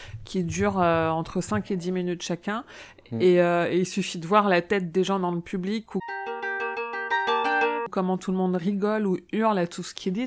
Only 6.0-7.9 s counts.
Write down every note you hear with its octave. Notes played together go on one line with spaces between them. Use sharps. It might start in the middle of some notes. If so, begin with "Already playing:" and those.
Already playing: A#5
G4
A#3
G4
A#3
A#3
G4
G4 A#5
A#3 A5
D4 G5
A#3